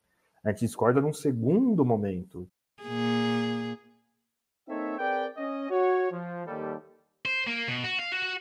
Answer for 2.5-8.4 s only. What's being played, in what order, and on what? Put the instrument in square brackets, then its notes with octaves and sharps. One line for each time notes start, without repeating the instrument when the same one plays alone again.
[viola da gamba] A#2 G#4
[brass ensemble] A#3 C4 D#4 A4 C#5 E5
C4 G#4 A#4 B4 D5 G5
C#4 D#5
F#4 C#5
F3
D#2 G3 A4
[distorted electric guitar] C5
A#3
B2
F#4
F5
F#4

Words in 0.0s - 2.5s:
A gente discorda num segundo momento,